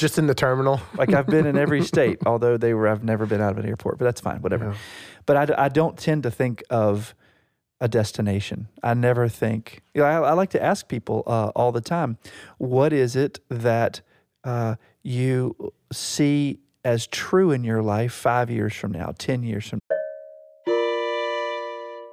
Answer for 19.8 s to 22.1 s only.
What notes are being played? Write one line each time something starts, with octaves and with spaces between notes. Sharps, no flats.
C#5 D#5
F4 A#4 D5 B5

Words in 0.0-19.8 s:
just in the terminal. like I've been in every state, although they were I've never been out of an airport, but that's fine, whatever. But I don't tend to think of a destination. I never think. You know, I, I like to ask people uh, all the time, what is it that uh, you see as true in your life five years from now, 10 years from